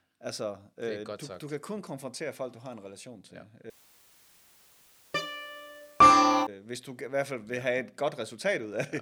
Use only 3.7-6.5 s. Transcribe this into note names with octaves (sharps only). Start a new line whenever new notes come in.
D5
A2 C4 D4 D6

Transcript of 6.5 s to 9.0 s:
Øh, hvis du i hvert fald vil have et godt resultat ud af det.